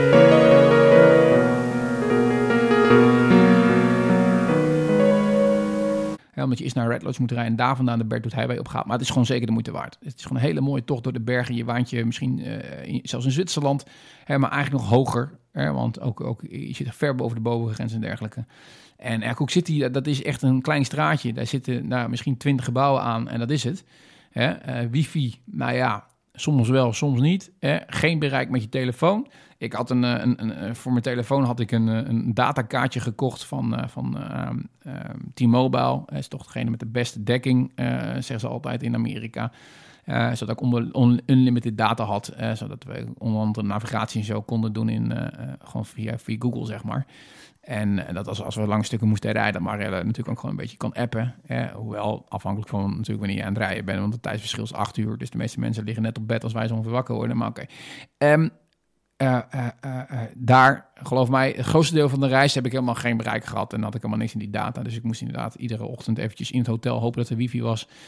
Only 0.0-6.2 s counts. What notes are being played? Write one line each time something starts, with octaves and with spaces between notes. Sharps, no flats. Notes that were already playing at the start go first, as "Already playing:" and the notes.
Already playing: C#3 A#4 B4
E3 A#3 C#5
D#5
C#3 C#5
A#4
E3 A#3 B4
A#4
B2
A#3
G#4
B2 A#4
G#4
A#3 A#4
G#4
G#4
B2 A#4
F#3 A#3
B2
F#3 A#3
D#3 B4
G#3 B4
C#5
B4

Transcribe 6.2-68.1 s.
Hè, omdat je eerst naar Red Lodge moet rijden en daar vandaan de Berthoud Highway op gaat. Maar het is gewoon zeker de moeite waard. Het is gewoon een hele mooie tocht door de bergen. Je waant je misschien uh, zelfs in Zwitserland, hè, maar eigenlijk nog hoger. Hè, want ook, ook, je zit ver boven de bovengrens en dergelijke. En Aircook City, dat is echt een klein straatje. Daar zitten nou, misschien twintig gebouwen aan en dat is het. Hè, uh, wifi, nou ja, Soms wel, soms niet. Geen bereik met je telefoon. Ik had een, een, een, eh, voor mijn telefoon had ik een, eh, een datakaartje gekocht van, van uh, T-Mobile. Dat is toch degene met de beste dekking, zeggen ze altijd in Amerika. zodat ik onder, unlimited data had. zodat we onder andere navigatie en zo konden doen in, gewoon via, via Google, zeg maar. En dat als, als we lange stukken moesten rijden, uh, natuurlijk ook gewoon een beetje kan appen. hoewel afhankelijk van natuurlijk wanneer je aan het rijden bent, want het tijdsverschil is acht uur. Dus de meeste mensen liggen net op bed als wij zo ongeveer wakker worden. Maar oké. Okay. Uh, daar, geloof mij, het grootste deel van de reis heb ik helemaal geen bereik gehad. En had ik helemaal niks in die data. Dus ik moest inderdaad iedere ochtend eventjes in het hotel hopen dat er wifi was.